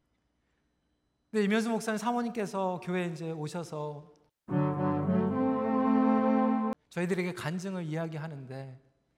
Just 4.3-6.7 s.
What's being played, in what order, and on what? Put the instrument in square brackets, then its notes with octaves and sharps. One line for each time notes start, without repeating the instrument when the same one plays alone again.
[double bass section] G1 G2 D3 F#3
D3 F#3
F#3 A3
A3 C4